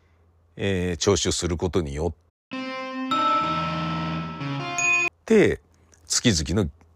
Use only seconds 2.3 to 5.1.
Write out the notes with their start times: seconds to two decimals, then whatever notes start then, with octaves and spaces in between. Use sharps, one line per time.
2.53 C4
3.11 D4 D#4 E6
3.41 E2 D#4
4.40 C#3
4.60 F4
4.78 D#7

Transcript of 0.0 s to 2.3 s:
えー、徴収することによっ